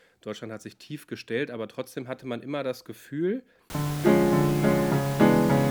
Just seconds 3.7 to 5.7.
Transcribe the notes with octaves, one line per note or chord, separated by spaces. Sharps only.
D3
F3 G#3 C#4
D3
F3 G#3 C#4
C#3
E3 G#3 B3 D4
C#3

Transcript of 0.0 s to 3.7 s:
Deutschland hat sich tief gestellt, aber trotzdem hatte man immer das Gefühl,